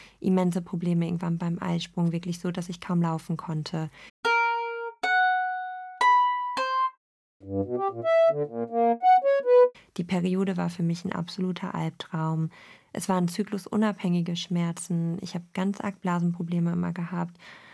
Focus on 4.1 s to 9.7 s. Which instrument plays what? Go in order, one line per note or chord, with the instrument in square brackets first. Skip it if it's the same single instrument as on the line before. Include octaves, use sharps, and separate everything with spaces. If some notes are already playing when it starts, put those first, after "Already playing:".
[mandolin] A#4
F#5
B5
C5
[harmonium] G2
B2
G4
A#2
E5
D3
A#2
A#3
F#5
C#5
B4